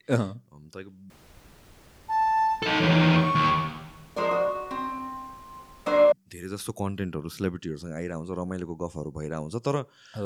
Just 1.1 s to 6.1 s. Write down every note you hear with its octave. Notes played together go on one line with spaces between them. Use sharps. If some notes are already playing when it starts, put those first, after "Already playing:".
A5
D#4 A4
E2 D#3 C#5
C#6
D#2
F3 G#3 A#4 C5 D5
F#4
C4
F#3 A#3 D4 A#4 C5 D5